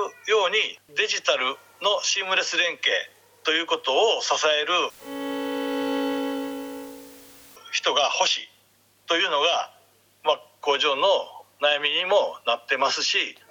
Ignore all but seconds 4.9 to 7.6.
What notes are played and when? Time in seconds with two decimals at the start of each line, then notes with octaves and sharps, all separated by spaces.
5.04 C#4 A4 B4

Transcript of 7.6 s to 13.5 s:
人が欲しいというのが、まあ、工場の悩みにもなってますし